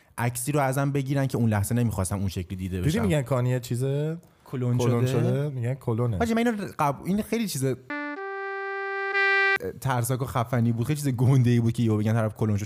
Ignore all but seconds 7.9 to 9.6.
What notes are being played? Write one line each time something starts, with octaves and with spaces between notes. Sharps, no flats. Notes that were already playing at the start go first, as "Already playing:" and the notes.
Already playing: D4
G4
G4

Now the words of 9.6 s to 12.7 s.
ترسناک و خفنی بود. خیلی چیز گنده ای بود که یهو بگن طرف کلون شد.